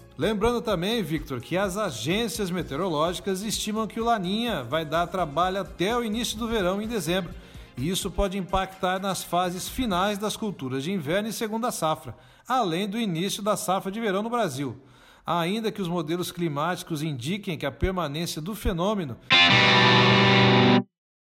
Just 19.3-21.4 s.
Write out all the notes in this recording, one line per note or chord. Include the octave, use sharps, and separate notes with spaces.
C4 F4
B2 G3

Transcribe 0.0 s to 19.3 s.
Lembrando também, Victor, que as agências meteorológicas estimam que o Laninha vai dar trabalho até o início do verão em dezembro. E isso pode impactar nas fases finais das culturas de inverno e segunda safra, além do início da safra de verão no Brasil. Ainda que os modelos climáticos indiquem que a permanência do fenômeno